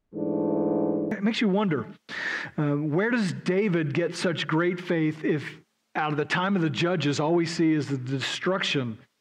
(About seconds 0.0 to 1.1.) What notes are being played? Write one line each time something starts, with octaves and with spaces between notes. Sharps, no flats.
G#2 E3 A3 D4